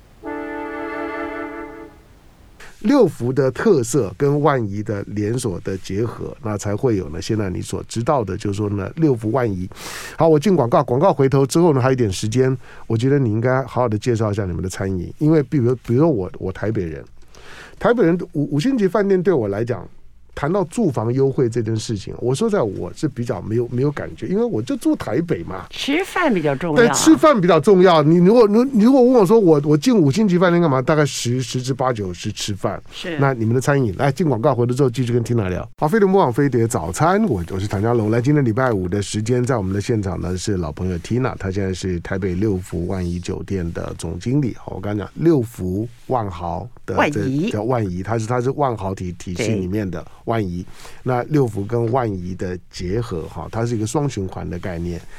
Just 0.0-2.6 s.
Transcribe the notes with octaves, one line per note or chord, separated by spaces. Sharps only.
D4 E4 G#4 A4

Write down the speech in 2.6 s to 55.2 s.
六福的特色跟万怡的连锁的结合，那才会有呢。现在你所知道的，就是说呢，六福万怡。好，我进广告，广告回头之后呢，还有一点时间，我觉得你应该好好的介绍一下你们的餐饮，因为比如，比如说我，我台北人，台北人五五星级饭店对我来讲，谈到住房优惠这件事情，我说在我是比较没有没有感觉，因为我就住台北嘛，吃饭比较重要。对，吃饭比较重要。你如果你你如果问我说我我进五星级饭店干嘛？大概十十之八九是吃饭。是。那你们的餐饮来进广告回来之后继续跟 Tina 聊。好，飞碟魔网飞碟早餐，我我是唐家龙。来，今天礼拜五的时间，在我们的现场呢是老朋友 Tina，她现在是台北六福万怡酒店的总经理。好，我刚刚讲六福万豪的万怡叫万怡，它是它是万豪体体系里面的万怡。那六福跟万怡的结合，哈，它是一个双循环的概念。